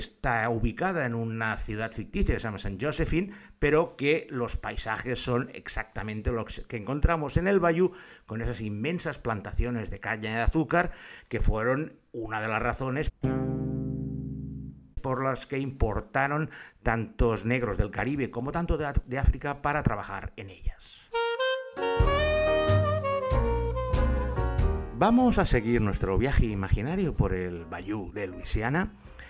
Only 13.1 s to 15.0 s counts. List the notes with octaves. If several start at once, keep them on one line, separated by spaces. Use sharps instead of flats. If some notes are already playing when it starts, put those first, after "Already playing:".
C#2 C3 D#3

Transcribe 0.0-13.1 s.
está ubicada en una ciudad ficticia que se llama San Josephine, pero que los paisajes son exactamente los que encontramos en el Bayou, con esas inmensas plantaciones de caña de azúcar, que fueron una de las razones